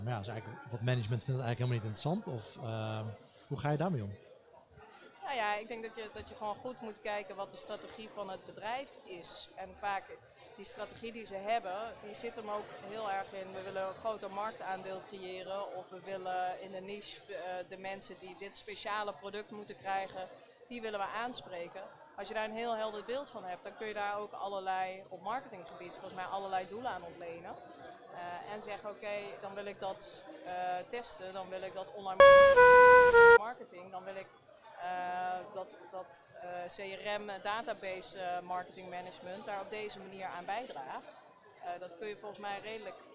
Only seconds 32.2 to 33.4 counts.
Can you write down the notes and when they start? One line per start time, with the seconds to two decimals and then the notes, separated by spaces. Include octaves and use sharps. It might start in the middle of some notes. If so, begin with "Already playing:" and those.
Already playing: C#5
32.55 B4
33.12 A#4